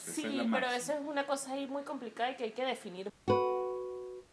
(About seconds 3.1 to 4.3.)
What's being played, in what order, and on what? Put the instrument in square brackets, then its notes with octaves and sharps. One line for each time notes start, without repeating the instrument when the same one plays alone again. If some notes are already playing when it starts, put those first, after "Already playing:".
[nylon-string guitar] F#4 B4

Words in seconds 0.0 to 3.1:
Sí, es pero eso es una cosa ahí muy complicada y que hay que definir